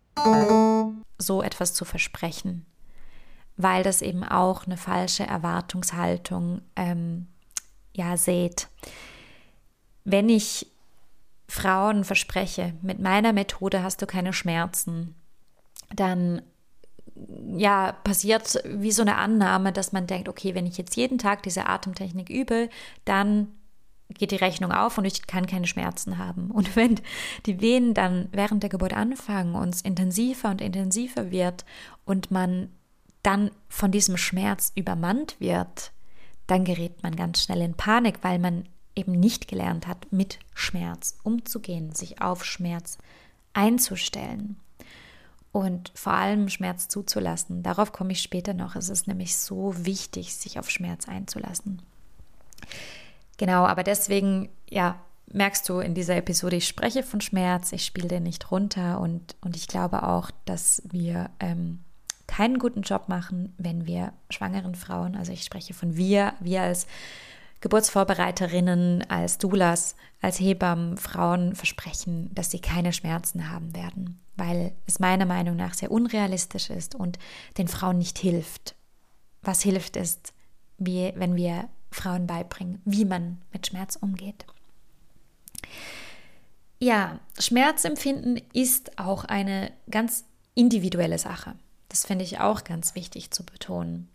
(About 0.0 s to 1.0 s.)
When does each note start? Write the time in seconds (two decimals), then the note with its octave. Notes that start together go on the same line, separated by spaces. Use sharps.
0.17 D4
0.25 A3
0.33 D3
0.41 G#3
0.49 A3